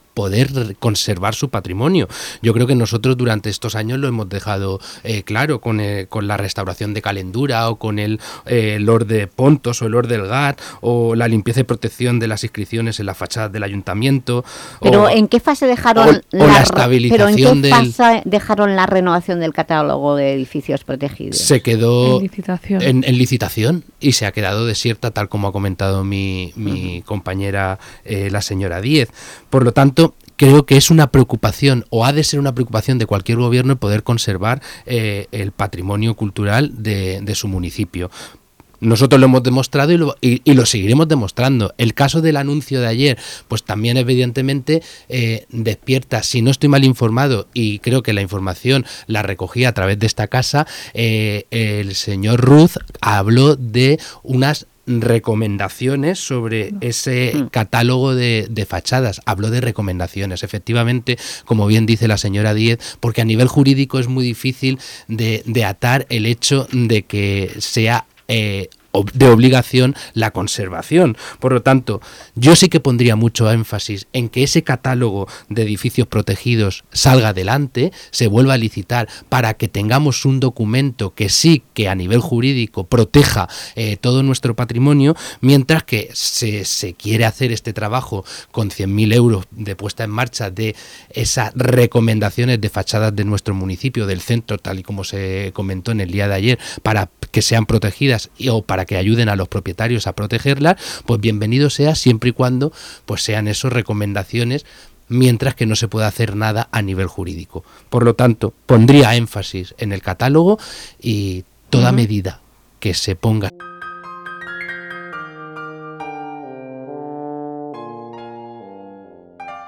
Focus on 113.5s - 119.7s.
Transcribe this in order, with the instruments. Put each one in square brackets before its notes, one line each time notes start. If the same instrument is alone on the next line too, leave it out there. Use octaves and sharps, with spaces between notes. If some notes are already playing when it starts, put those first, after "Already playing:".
Already playing: [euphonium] F3
[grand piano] D#6 G6
[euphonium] F3 [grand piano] D#6 G6
[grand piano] C6 D#6
D#6 G6
A#6
F6 G#6
C7
G6 A#6
D#6 G6
[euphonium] D#3 [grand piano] D6 F6
[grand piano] D6 F6
[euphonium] D3 [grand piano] G5 A#5
[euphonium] C3
D3
[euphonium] A#2 [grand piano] G#5 C6
[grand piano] A#5
F5 G#5
[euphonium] G2
F2
[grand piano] G5
D5 F5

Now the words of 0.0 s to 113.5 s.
poder conservar su patrimonio. Yo creo que nosotros durante estos años lo hemos dejado eh, claro con, eh, con, la restauración de Calendura o con el eh, Lord de Pontos o el Lord del GAT o la limpieza y protección de las inscripciones en la fachada del ayuntamiento. Pero ¿en qué fase dejaron la, estabilización ¿pero en qué dejaron la renovación del catálogo de edificios protegidos? Se quedó en licitación, en, licitación y se ha quedado desierta tal como ha comentado mi, mi compañera la señora Díez. Por lo tanto, creo que es una preocupación o ha de ser una preocupación de cualquier gobierno poder conservar eh, el patrimonio cultural de, su municipio. Nosotros lo hemos demostrado y lo, seguiremos demostrando. El caso del anuncio de ayer, pues también evidentemente eh, despierta, si no estoy mal informado, y creo que la información la recogí a través de esta casa, eh, el señor Ruth habló de unas recomendaciones sobre ese mm. catálogo de, fachadas. Habló de recomendaciones, efectivamente, como bien dice la señora Díez, porque a nivel jurídico es muy difícil de, atar el hecho de que sea eh, de obligación la conservación. Por lo tanto, yo sí que pondría mucho énfasis en que ese catálogo de edificios protegidos salga adelante, se vuelva a licitar para que tengamos un documento que sí que a nivel jurídico proteja eh, todo nuestro patrimonio, mientras que se, se quiere hacer este trabajo con 100.000 euros de puesta en marcha de esas recomendaciones de fachadas de nuestro municipio, del centro, tal y como se comentó en el día de ayer, para que sean protegidas o para que ayuden a los propietarios a protegerlas, pues bienvenido sea siempre y cuando pues sean esas recomendaciones mientras que no se pueda hacer nada a nivel jurídico. Por lo tanto, pondría énfasis en el catálogo y toda medida que se ponga